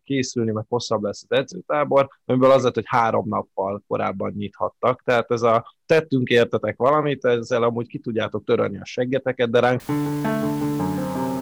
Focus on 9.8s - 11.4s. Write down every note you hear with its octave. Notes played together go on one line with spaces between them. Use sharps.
D3
D3
A3
D3
D3
F#2
C4
C3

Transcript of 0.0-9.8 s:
készülni, meg hosszabb lesz az edzőtábor, amiből az lett, hogy három nappal korábban nyithattak. Tehát ez a tettünk értetek valamit, ezzel amúgy ki tudjátok törölni a seggeteket, de ránk